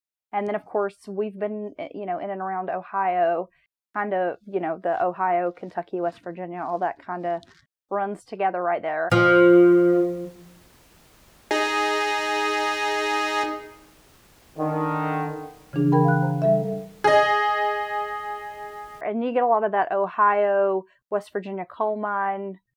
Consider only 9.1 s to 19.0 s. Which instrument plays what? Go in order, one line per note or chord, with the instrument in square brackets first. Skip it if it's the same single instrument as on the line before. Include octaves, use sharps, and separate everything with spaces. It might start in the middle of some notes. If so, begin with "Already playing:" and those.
[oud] F3
[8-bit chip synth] D#4 G#4
[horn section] D3 D#3
[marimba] C#3 E3 F3 D4 G#4
E3 A#4 G5 B5
F5 F#6
C5 A#5
G3 A4 E5
[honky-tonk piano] G#4 D#5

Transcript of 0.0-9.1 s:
And then, of course, we've been, you know, in and around Ohio. kind of, you know, the Ohio, Kentucky, West Virginia, all that kind of runs together right there.